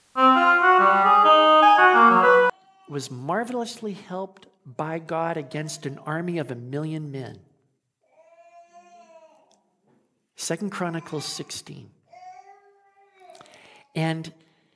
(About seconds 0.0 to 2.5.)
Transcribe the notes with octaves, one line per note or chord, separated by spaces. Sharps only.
C4
F4
F#4
G3
G#4
D#4
G#5
F#4
A#3
F#3
B4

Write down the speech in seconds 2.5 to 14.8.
was marvelously helped by God against an army of a million men. Second Chronicles 16. And